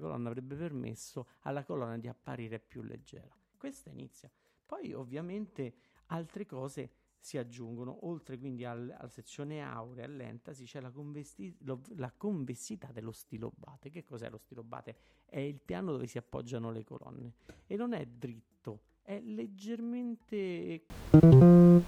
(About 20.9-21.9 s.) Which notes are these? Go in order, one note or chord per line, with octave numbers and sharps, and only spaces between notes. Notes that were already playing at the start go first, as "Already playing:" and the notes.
D#3
E3
C3
F3